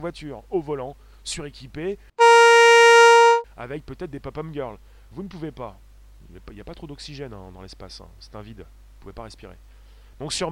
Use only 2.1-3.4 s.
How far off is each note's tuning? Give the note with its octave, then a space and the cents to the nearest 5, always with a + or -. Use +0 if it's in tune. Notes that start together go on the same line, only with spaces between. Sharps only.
A#4 +0